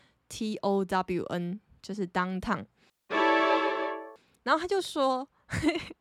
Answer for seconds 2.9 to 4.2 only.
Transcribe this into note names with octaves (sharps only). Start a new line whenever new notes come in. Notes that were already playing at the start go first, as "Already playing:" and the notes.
E4 G4 A4 C#5 D5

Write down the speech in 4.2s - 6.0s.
然后他就说，